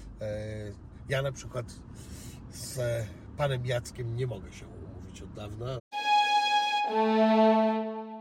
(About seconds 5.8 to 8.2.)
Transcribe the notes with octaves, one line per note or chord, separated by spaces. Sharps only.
G#5
A3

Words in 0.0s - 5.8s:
E, ja na przykład z panem Jackiem nie mogę się umówić od dawna.